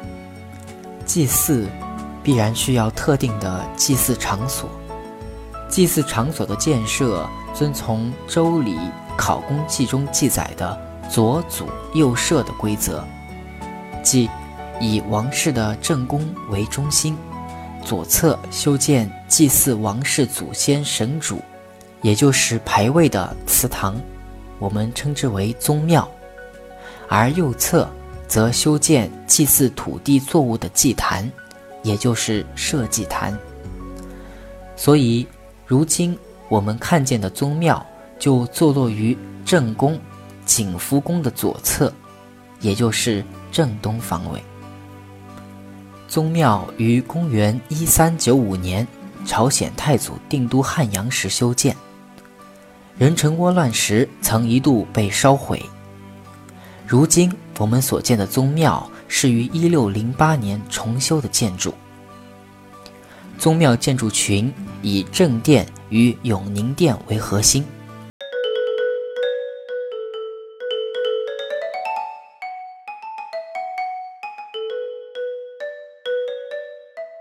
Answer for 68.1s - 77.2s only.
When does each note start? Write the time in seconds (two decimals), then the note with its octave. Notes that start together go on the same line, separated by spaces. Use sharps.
68.21 C#5
68.32 B4
68.44 A4
68.56 B4
68.67 A4
68.78 B4
69.16 B4
69.23 C#5
69.69 B4
69.92 A4
70.14 A4
70.60 B4
70.71 A4
70.95 B4
71.05 A4
71.28 C#5
71.39 C#5
71.50 D5
71.62 E5
71.74 F#5
71.85 A5
71.96 G#5
72.42 F#5
72.88 G#5
73.02 A5
73.18 G#5
73.33 E5
73.55 F#5
73.78 F#5
74.23 G#5
74.38 G#5
74.54 A4
74.70 B4
75.15 B4
75.60 D5
76.06 B4
76.28 C#5
76.51 D5
76.97 E5